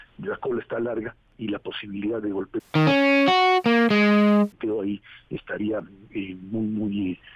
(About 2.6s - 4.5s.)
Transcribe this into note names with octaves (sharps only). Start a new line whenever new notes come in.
D#3
C#4
F#4
A#3
G#3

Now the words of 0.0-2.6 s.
la cola está larga, y la posibilidad de